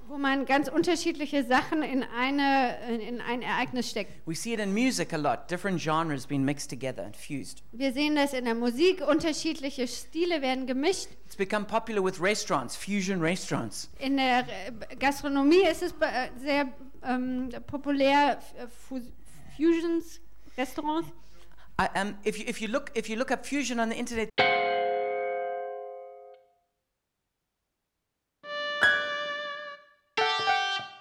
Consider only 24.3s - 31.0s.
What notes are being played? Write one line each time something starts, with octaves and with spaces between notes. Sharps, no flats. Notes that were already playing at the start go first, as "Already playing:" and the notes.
G#4 C5 F5 F#5
D5
F#6 G#6
G4 A4 F#5
F#5 G5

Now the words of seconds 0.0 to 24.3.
wo man ganz unterschiedliche Sachen in, eine, in- in ein Ereignis steckt. We see it in music a lot, different genres being mixed together and fused. Wir sehen das in der Musik, unterschiedliche Stile werden gemischt. It's become popular with restaurants, fusion restaurants. In der Gastronomie ist es äh, sehr ähm, populär, äh, Fusions, Restaurants. I, um, if, you, if, you look, if you look up fusion on the internet,